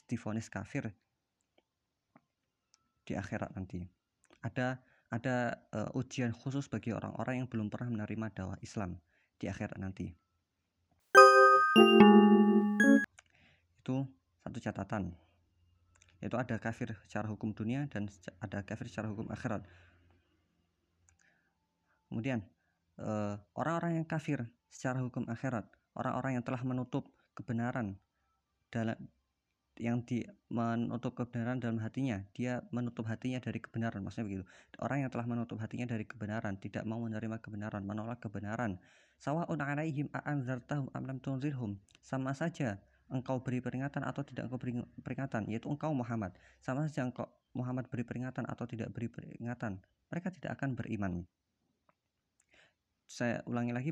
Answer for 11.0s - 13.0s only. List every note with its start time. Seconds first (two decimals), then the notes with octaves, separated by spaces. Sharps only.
11.15 G4 C5 D#6 G6
11.76 A3 F4 G4 F7
12.00 G#3
12.80 A3 C#4 G#6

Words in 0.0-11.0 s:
difonis kafir di akhirat nanti. Ada ada uh, ujian khusus bagi orang-orang yang belum pernah menerima dakwah Islam di akhirat nanti